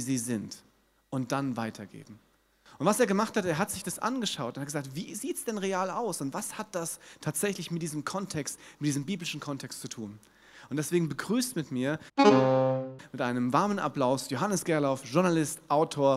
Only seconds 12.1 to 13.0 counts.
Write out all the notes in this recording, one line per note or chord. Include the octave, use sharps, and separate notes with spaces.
C#4
G#3
C3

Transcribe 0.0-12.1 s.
sie sind und dann weitergeben. Und was er gemacht hat, er hat sich das angeschaut und hat gesagt, wie sieht es denn real aus und was hat das tatsächlich mit diesem Kontext, mit diesem biblischen Kontext zu tun? Und deswegen begrüßt mit mir